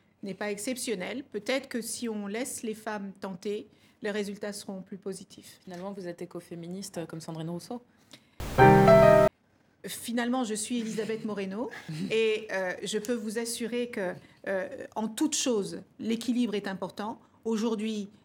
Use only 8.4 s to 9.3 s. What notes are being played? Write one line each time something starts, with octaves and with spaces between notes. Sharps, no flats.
C3 D#3 G3 G5
E5
D#5